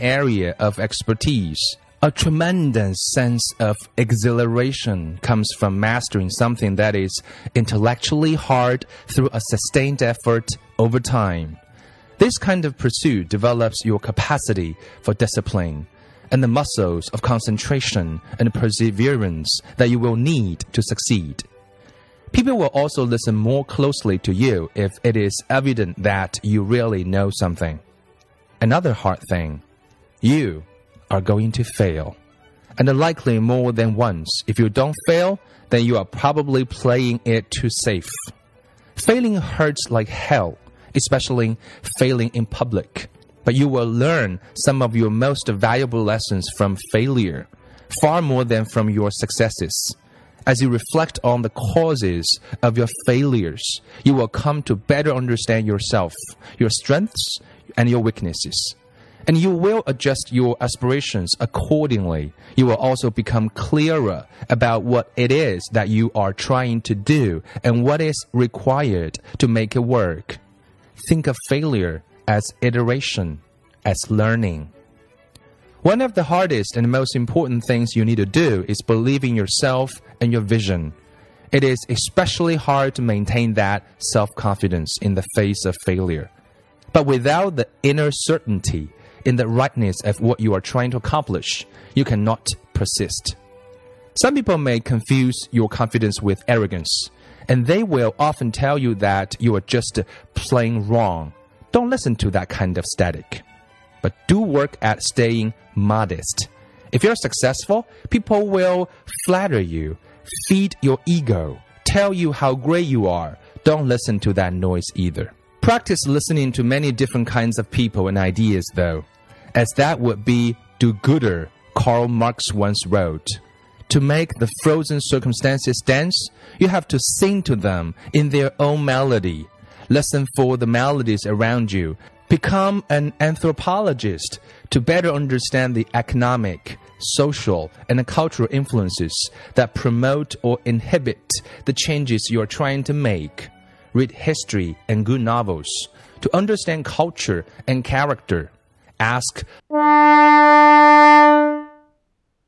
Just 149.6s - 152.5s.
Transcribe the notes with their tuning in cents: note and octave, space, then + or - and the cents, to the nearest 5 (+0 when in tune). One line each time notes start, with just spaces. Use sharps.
D4 +25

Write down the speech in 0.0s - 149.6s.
area of expertise. A tremendous sense of exhilaration comes from mastering something that is intellectually hard through a sustained effort over time. This kind of pursuit develops your capacity for discipline and the muscles of concentration and perseverance that you will need to succeed. People will also listen more closely to you if it is evident that you really know something. Another hard thing, you are going to fail. And likely more than once. If you don't fail, then you are probably playing it too safe. Failing hurts like hell, especially failing in public. But you will learn some of your most valuable lessons from failure, far more than from your successes. As you reflect on the causes of your failures, you will come to better understand yourself, your strengths, and your weaknesses and you will adjust your aspirations accordingly. You will also become clearer about what it is that you are trying to do and what is required to make it work. Think of failure as iteration, as learning. One of the hardest and most important things you need to do is believe in yourself and your vision. It is especially hard to maintain that self confidence in the face of failure. But without the inner certainty in the rightness of what you are trying to accomplish, you cannot persist. Some people may confuse your confidence with arrogance, and they will often tell you that you are just plain wrong. Don't listen to that kind of static, but do work at staying modest. If you're successful, people will flatter you, feed your ego, tell you how great you are. Don't listen to that noise either. Practice listening to many different kinds of people and ideas, though as that would be do gooder, Karl Marx once wrote. To make the frozen circumstances dance, you have to sing to them in their own melody. Listen for the melodies around you Become an anthropologist to better understand the economic, social, and cultural influences that promote or inhibit the changes you are trying to make. Read history and good novels to understand culture and character. Ask